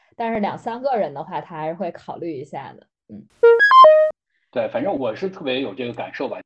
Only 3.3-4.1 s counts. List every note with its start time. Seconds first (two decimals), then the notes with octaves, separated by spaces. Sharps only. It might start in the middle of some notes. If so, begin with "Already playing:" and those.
3.43 A#4
3.60 G#6
3.71 C6
3.84 D#5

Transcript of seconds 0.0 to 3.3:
但是两三个人的话，他还是会考虑一下的。